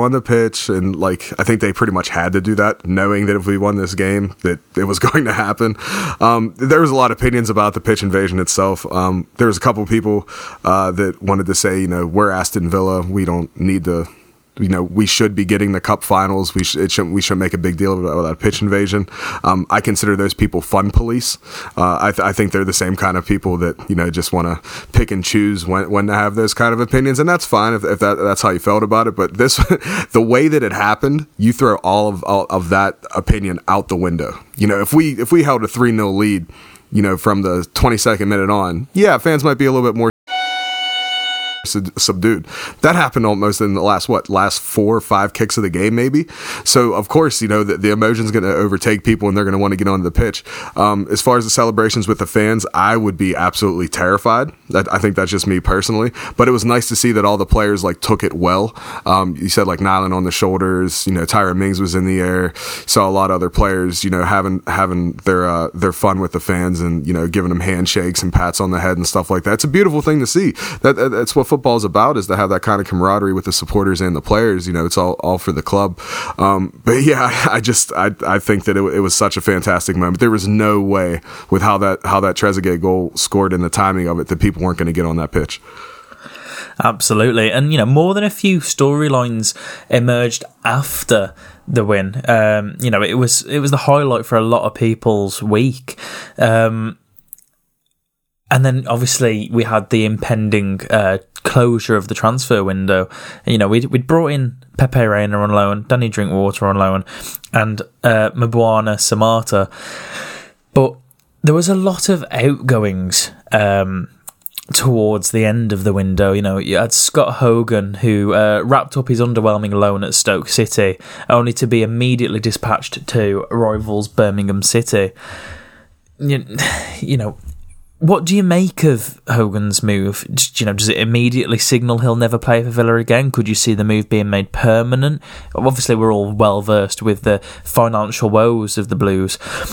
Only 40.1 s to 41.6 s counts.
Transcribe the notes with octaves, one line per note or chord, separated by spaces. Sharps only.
F#5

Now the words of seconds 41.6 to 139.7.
sub- subdued. That happened almost in the last, what, last four or five kicks of the game, maybe. So, of course, you know, the, the emotion's going to overtake people and they're going to want to get onto the pitch. Um, as far as the celebrations with the fans, I would be absolutely terrified. I, I, think that's just me personally. But it was nice to see that all the players, like, took it well. Um, you said, like, Nyland on the shoulders, you know, Tyrone Mings was in the air. Saw a lot of other players, you know, having, having their, uh, their fun with the fans and, you know, giving them handshakes and pats on the head and stuff like that. It's a beautiful thing to see. That, that's what football is about is to have that kind of camaraderie with the supporters and the players. You know, it's all, all for the club. Um, but yeah, I, just I, I think that it, it, was such a fantastic moment. There was no way with how that how that Trezeguet goal scored and the timing of it that people weren't going to get on that pitch. Absolutely, and you know more than a few storylines emerged after the win. Um, you know, it was it was the highlight for a lot of people's week. Um, and then obviously we had the impending uh, closure of the transfer window. You know, we'd, we'd brought in Pepe Reina on loan, Danny Drinkwater on loan, and uh, Mbwana Samatta. But there was a lot of outgoings um, towards the end of the window. You know, you had Scott Hogan, who uh, wrapped up his underwhelming loan at Stoke City, only to be immediately dispatched to rivals Birmingham City. You, you know, what do you make of Hogan's move? You know, does it immediately signal he'll never play for Villa again? Could you see the move being made permanent? Obviously, we're all well versed with the financial woes of the Blues,